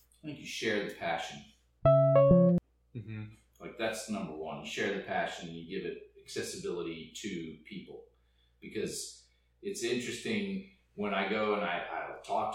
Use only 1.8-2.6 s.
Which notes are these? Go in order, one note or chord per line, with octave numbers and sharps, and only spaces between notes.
C#3 E5
C#5
F3